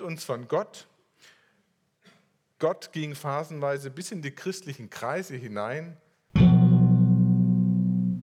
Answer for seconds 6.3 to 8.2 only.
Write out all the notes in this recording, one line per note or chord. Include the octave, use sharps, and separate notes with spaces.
B2 F3 F#3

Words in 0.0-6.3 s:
uns von Gott. Gott ging phasenweise bis in die christlichen Kreise hinein,